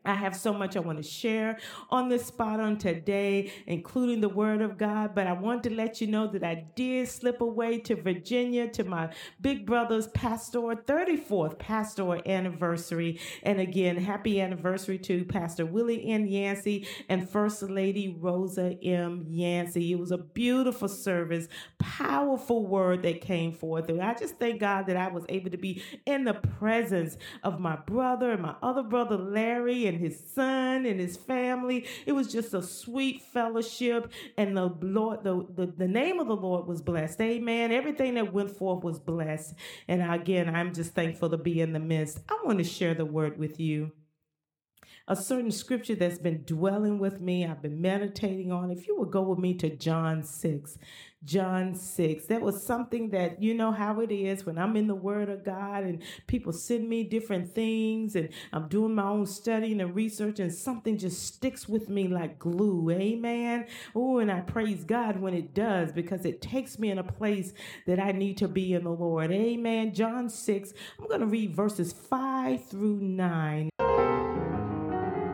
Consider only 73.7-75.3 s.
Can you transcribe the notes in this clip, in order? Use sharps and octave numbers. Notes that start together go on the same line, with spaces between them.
C#2 A#4 C5
G#4
B2 G4 A4
E2
C#3 E3
G#2
D#3
F#2 F#4
D3 F3 G4
G#4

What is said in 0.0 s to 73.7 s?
I have so much I want to share on this spot on today, including the Word of God, but I want to let you know that I did slip away to Virginia to my big brother's pastor 34th pastor anniversary. And again, happy anniversary to Pastor Willie N. Yancey and First Lady Rosa M. Yancey. It was a beautiful service, powerful word that came forth. And I just thank God that I was able to be in the presence of my brother and my other brother Larry and his son and his family. It was just a sweet fellowship, and the Lord, the, the, the name of the Lord was blessed. Amen. Everything that went forth was blessed. And again, I'm just thankful to be in the midst. I want to share the word with you a certain scripture that's been dwelling with me. I've been meditating on. If you would go with me to John 6, John 6, that was something that you know how it is when I'm in the Word of God and people send me different things and I'm doing my own studying and research and something just sticks with me like glue. Amen. Oh, and I praise God when it does because it takes me in a place that I need to be in the Lord. Amen. John 6, I'm going to read verses 5 through 9.